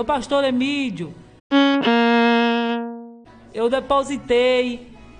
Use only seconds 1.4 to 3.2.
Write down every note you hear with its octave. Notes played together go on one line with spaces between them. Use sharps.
C#4
A#3